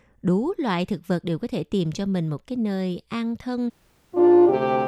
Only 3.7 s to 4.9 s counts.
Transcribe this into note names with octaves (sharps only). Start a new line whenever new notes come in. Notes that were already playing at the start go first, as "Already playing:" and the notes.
G#2 D4 F4
D2 C3 G4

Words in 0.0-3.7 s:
Đủ loại thực vật đều có thể tìm cho mình một cái nơi an thân